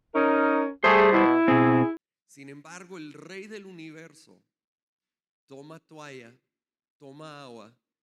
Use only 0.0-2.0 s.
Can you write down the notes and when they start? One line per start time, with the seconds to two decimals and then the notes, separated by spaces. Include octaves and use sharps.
0.15 C#4 D#4 A#4
0.84 G3 A3 G#4 C5
1.13 B2 E4
1.48 B2 C4 G#4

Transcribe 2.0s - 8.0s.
Sin embargo, el rey del universo toma toalla, toma agua